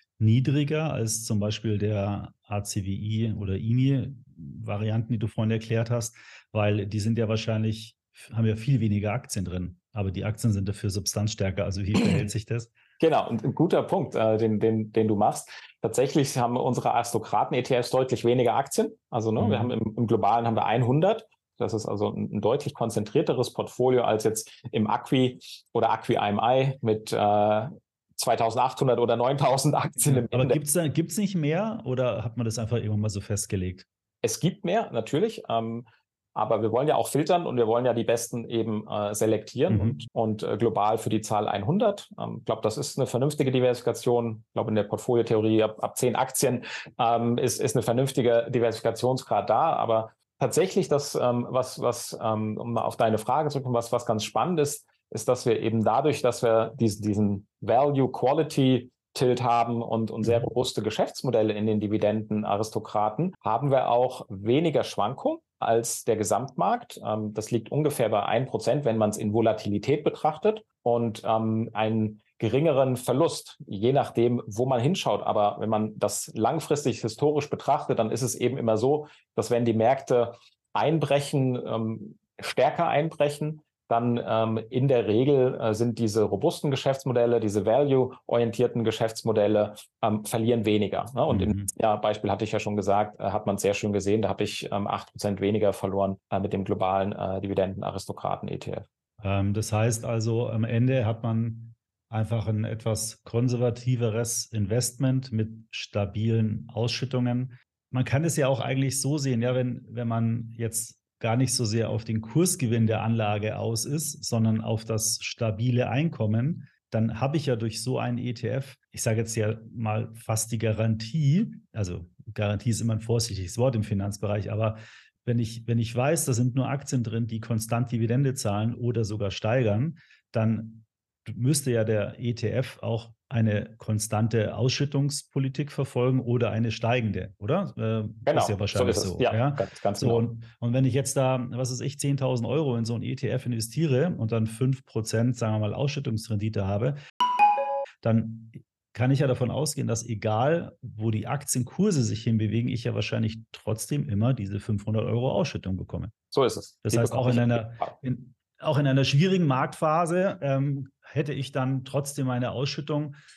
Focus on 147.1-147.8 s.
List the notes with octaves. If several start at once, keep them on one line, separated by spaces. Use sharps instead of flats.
B5
G#5
C#5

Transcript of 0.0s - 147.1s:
niedriger als zum Beispiel der ACWI oder INI-Varianten, die du vorhin erklärt hast, weil die sind ja wahrscheinlich, haben ja viel weniger Aktien drin, aber die Aktien sind dafür substanzstärker. Also wie verhält sich das? Genau, und ein guter Punkt, äh, den, den, den du machst. Tatsächlich haben unsere Aristokraten-ETFs deutlich weniger Aktien. Also ne, mhm. wir haben im, im Globalen haben wir 100 das ist also ein, ein, deutlich konzentrierteres Portfolio als jetzt im Acqui oder Acqui IMI mit äh, 2800 oder 9000 Aktien im Aber gibt es gibt's nicht mehr oder hat man das einfach irgendwann mal so festgelegt? Es gibt mehr, natürlich. Ähm, aber wir wollen ja auch filtern und wir wollen ja die besten eben äh, selektieren mhm. und, und äh, global für die Zahl 100. Ich ähm, glaube, das ist eine vernünftige Diversifikation. Ich glaube, in der Portfoliotheorie ab, ab 10 Aktien ähm, ist, ist eine vernünftige Diversifikationsgrad da. Aber tatsächlich das, ähm, was, was, ähm, um auf deine Frage zu kommen, was, was ganz spannend ist, ist, dass wir eben dadurch, dass wir diesen, diesen Value-Quality-Tilt haben und, und sehr mhm. robuste Geschäftsmodelle in den Dividenden-Aristokraten, haben wir auch weniger Schwankung als der Gesamtmarkt. Ähm, das liegt ungefähr bei ein Prozent, wenn man es in Volatilität betrachtet und ähm, einen geringeren Verlust, je nachdem, wo man hinschaut. Aber wenn man das langfristig historisch betrachtet, dann ist es eben immer so, dass wenn die Märkte einbrechen, ähm, stärker einbrechen, dann ähm, in der Regel äh, sind diese robusten Geschäftsmodelle, diese value-orientierten Geschäftsmodelle ähm, verlieren weniger. Ne? Und mhm. im ja, Beispiel hatte ich ja schon gesagt, äh, hat man sehr schön gesehen, da habe ich ähm, acht ähm, Prozent weniger verloren äh, mit dem globalen äh, Dividenden-Aristokraten-ETF. Ähm, das heißt also, am Ende hat man einfach ein etwas konservativeres Investment mit stabilen Ausschüttungen. Man kann es ja auch eigentlich so sehen, ja, wenn, wenn man jetzt gar nicht so sehr auf den Kursgewinn der Anlage aus ist, sondern auf das stabile Einkommen, dann habe ich ja durch so einen ETF, ich sage jetzt ja mal fast die Garantie, also Garantie ist immer ein vorsichtiges Wort im Finanzbereich, aber wenn ich, wenn ich weiß, da sind nur Aktien drin, die konstant Dividende zahlen oder sogar steigern, dann müsste ja der ETF auch eine konstante Ausschüttungspolitik verfolgen oder eine steigende, oder? Äh, genau, ist ja wahrscheinlich so. so ja, ja, ganz, ganz so, genau. Und, und, wenn ich jetzt da, was weiß ich, 10.000 Euro in so ein ETF investiere und dann 5%, sagen wir mal, Ausschüttungsrendite habe,